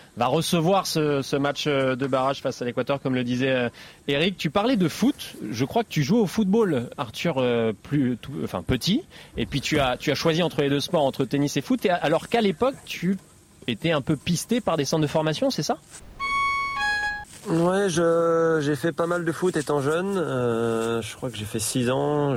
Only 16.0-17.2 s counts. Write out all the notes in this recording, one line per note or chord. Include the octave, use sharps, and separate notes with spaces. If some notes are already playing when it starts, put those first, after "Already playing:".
C#6
G#5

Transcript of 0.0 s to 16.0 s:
va recevoir ce, ce match euh, de barrage face à l'Équateur, comme le disait euh, Eric. Tu parlais de foot, je crois que tu joues au football, Arthur, euh, plus, tout- enfin petit, et puis tu as, tu as choisi entre les deux sports, entre tennis et foot, alors qu'à l'époque tu étais un peu pisté par des centres de formation, c'est ça?